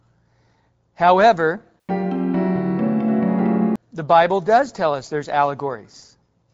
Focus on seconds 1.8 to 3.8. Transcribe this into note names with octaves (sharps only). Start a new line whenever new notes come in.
F#3 F4 G4
C4
F#3 E4 F#4
D3
A3 B3 C#4
A3
E4 F#4
F#3 G#4
F4 G4
A3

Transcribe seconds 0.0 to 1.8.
However,